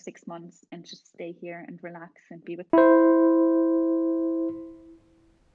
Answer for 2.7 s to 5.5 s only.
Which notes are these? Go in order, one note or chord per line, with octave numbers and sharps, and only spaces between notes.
E4 C5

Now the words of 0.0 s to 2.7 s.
six months and just stay here and relax and be with